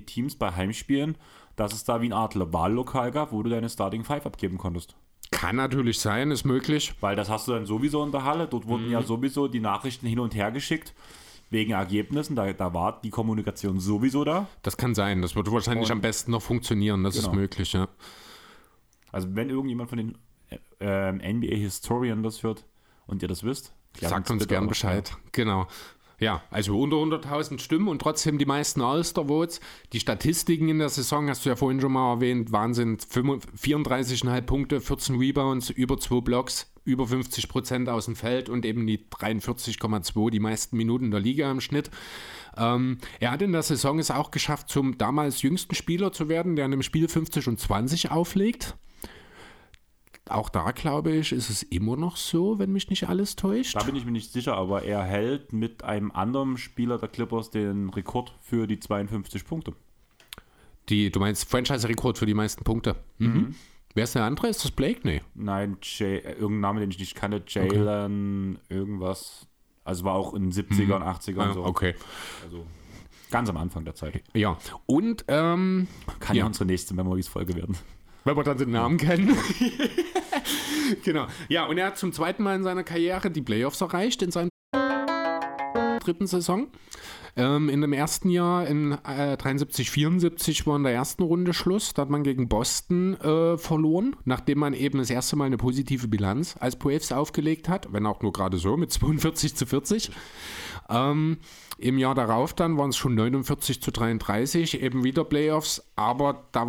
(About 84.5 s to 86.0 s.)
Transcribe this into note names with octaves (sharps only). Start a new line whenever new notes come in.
C4 C#4
A3
E4
E3
C#3
C#3
A#3 C#4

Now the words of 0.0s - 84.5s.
Teams bei Heimspielen, dass es da wie eine Art Wahllokal gab, wo du deine Starting Five abgeben konntest. Kann natürlich sein, ist möglich. Weil das hast du dann sowieso in der Halle. Dort wurden Mhm. ja sowieso die Nachrichten hin und her geschickt wegen Ergebnissen. Da, da war die Kommunikation sowieso da. Das kann sein. Das wird wahrscheinlich Und- am besten noch funktionieren. Das ist Genau. möglich, ja. Also wenn irgendjemand von den äh, NBA-Historien das hört und ihr das wisst, Sagt uns gern. Bescheid. Genau. Ja, also unter 100.000 Stimmen und trotzdem die meisten All-Star-Votes. Die Statistiken in der Saison, hast du ja vorhin schon mal erwähnt, Wahnsinn. 34,5 Punkte, 14 Rebounds, über 2 Blocks, über 50 Prozent aus dem Feld und eben die 43,2, die meisten Minuten der Liga im Schnitt. Ähm, er hat in der Saison es auch geschafft, zum damals jüngsten Spieler zu werden, der in einem Spiel 50 und 20 auflegt. Auch da glaube ich, ist es immer noch so, wenn mich nicht alles täuscht. Da bin ich mir nicht sicher, aber er hält mit einem anderen Spieler der Clippers den Rekord für die 52 Punkte. Die, du meinst Franchise-Rekord für die meisten Punkte. Mhm. Wer ist der andere? Ist das Blake? Nee. Nein, Jay, äh, irgendein Name, den ich nicht kannte, Jalen, irgendwas. Also war auch in den 70ern, 80ern Ah, so. okay. Also ganz am Anfang der Zeit. Ja. Und, ähm, Kann ja, Ja. unsere nächste Memories-Folge werden. wenn wir dann den Namen kennen. genau. Ja, und er hat zum zweiten Mal in seiner Karriere die Playoffs erreicht in seinem